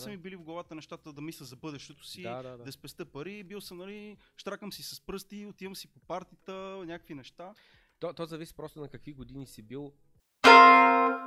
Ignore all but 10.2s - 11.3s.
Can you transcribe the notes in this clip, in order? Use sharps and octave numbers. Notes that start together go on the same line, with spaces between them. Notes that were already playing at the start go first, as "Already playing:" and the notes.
C4 F4 A#4 F5